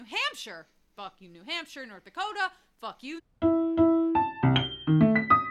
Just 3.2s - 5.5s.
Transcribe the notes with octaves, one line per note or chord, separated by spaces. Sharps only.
E4
E4
A5
C2
G7
D#3
A3
B6
D#6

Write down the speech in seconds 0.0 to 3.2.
Hampshire. Fuck you, New Hampshire. North Dakota. Fuck you,